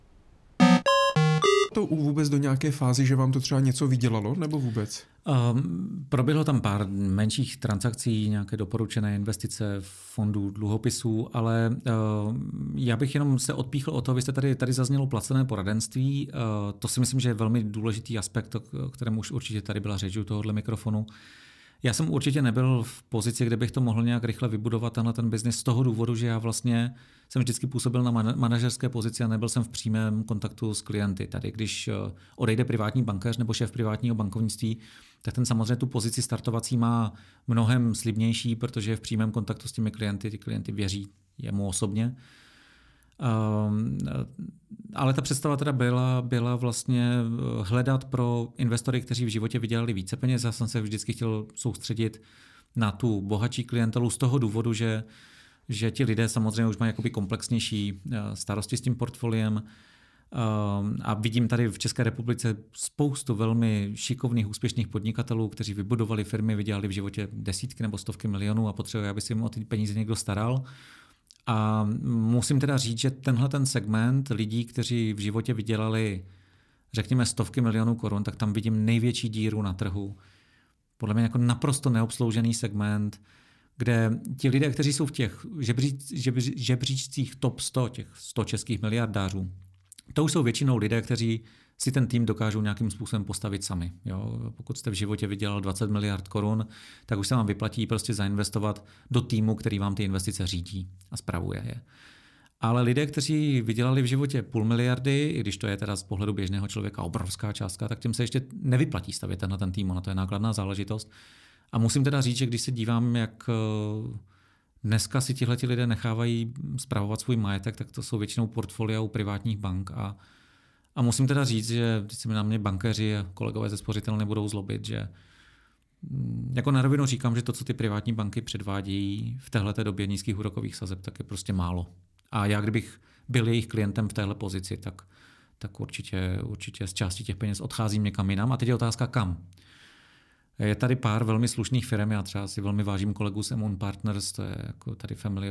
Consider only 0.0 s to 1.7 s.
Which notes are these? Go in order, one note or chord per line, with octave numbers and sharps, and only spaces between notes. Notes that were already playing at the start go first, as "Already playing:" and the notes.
F3 F#3 B3
C#5 C6
D#3
G4 G#4 D6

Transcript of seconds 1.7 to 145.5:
to vůbec do nějaké fázy, že vám to třeba něco vydělalo, nebo vůbec? Um, proběhlo tam pár menších transakcí, nějaké doporučené investice fondů dluhopisů, ale uh, já bych jenom se odpíchl o to, vy jste tady, tady zaznělo placené poradenství, uh, to si myslím, že je velmi důležitý aspekt, o kterém už určitě tady byla řeč u tohohle mikrofonu. Já jsem určitě nebyl v pozici, kde bych to mohl nějak rychle vybudovat tenhle ten biznis z toho důvodu, že já vlastně jsem vždycky působil na manažerské pozici a nebyl jsem v přímém kontaktu s klienty. Tady, když eh, odejde privátní bankéř nebo šéf privátního bankovnictví, tak ten samozřejmě tu pozici startovací má mnohem slibnější, protože je v přímém kontaktu s těmi klienty, ty klienty věří jemu osobně. Ehm, ale ta představa teda byla, byla vlastně eh, hledat pro investory, kteří v životě vydělali více peněz. Já jsem se vždycky chtěl soustředit na tu bohatší klientelu z toho důvodu, že že ti lidé samozřejmě už mají jakoby komplexnější starosti s tím portfoliem, a vidím tady v České republice spoustu velmi šikovných, úspěšných podnikatelů, kteří vybudovali firmy, vydělali v životě desítky nebo stovky milionů a potřebují, aby si jim o ty peníze někdo staral. A musím teda říct, že tenhle ten segment lidí, kteří v životě vydělali, řekněme, stovky milionů korun, tak tam vidím největší díru na trhu. Podle mě jako naprosto neobsloužený segment, kde ti lidé, kteří jsou v těch žebříc, žebříčcích top 100, těch 100 českých miliardářů, to už jsou většinou lidé, kteří si ten tým dokážou nějakým způsobem postavit sami. Jo? Pokud jste v životě vydělal 20 miliard korun, tak už se vám vyplatí prostě zainvestovat do týmu, který vám ty investice řídí a spravuje je. Ale lidé, kteří vydělali v životě půl miliardy, i když to je teda z pohledu běžného člověka obrovská částka, tak těm se ještě nevyplatí stavět na ten tým, na to je nákladná záležitost. A musím teda říct, že když se dívám, jak Dneska si tihle lidé nechávají zpravovat svůj majetek, tak to jsou většinou portfolia u privátních bank a, a musím teda říct, že teď se mi na mě bankéři a kolegové ze spořitelny budou zlobit, že mm, jako na rovinu říkám, že to, co ty privátní banky předvádějí v téhle době nízkých úrokových sazeb, tak je prostě málo. A já, kdybych byl jejich klientem v téhle pozici, tak, tak určitě, určitě z části těch peněz odcházím někam jinam. A teď je otázka kam. Je tady pár velmi slušných firm, já třeba si velmi vážím kolegů z Emon Partners, to je jako tady Family